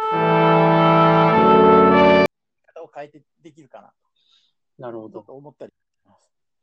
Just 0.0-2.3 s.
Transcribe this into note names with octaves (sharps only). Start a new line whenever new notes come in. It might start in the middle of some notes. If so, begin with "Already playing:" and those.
Already playing: A4
A2 E3 G3
F#2 D3 A3 A4
D5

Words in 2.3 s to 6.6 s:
方を変えてできるかななるほど。と思ったり。